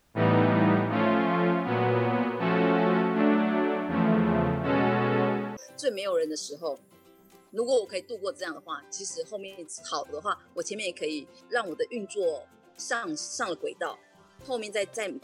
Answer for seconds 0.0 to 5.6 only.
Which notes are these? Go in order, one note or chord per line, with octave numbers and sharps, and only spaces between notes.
A2 E3 G3 B3 D#4
F3 A3 C#4 F4
A#2 F#3 B3
F3 A3 C#4 F#4 A4
F#3 A3 D4
E2 C#3 F3 A3
B2 G#3 C#4 F#4 A4